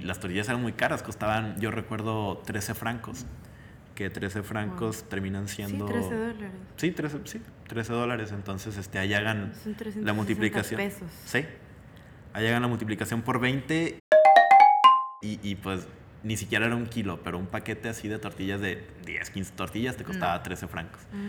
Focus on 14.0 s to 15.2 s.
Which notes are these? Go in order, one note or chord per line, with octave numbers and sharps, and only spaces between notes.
D#5
G5
F5
G5
G#5
C6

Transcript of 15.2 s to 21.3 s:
y, y pues ni siquiera era un kilo, pero un paquete así de tortillas de 10, 15 tortillas te costaba 13 francos.